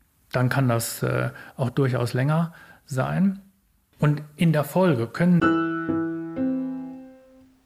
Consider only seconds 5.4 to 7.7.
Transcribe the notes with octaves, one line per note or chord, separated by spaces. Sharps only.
E3 E6 F#6
E3
C4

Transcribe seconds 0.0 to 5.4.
dann kann das äh, auch durchaus länger sein. Und in der Folge können